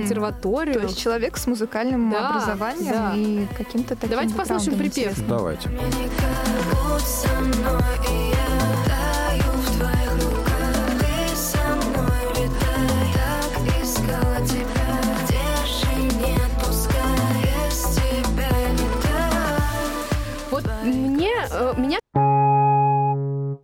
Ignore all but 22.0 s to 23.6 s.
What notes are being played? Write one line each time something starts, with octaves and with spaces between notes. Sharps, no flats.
C#3 G#5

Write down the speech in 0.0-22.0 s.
консерваторию. То есть человек с музыкальным Да, образованием да. и каким-то таким Давайте послушаем припев. интересным. Давайте. Меня